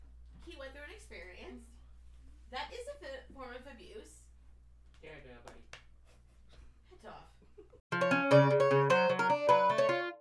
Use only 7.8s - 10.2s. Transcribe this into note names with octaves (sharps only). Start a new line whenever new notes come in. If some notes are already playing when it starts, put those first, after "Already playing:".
F3
C#5
C#4
C#3 D5
C#3
C#5
C#3
F#3 C5
F#3
A#4
D4
F#3 B4
A3
C#5
F4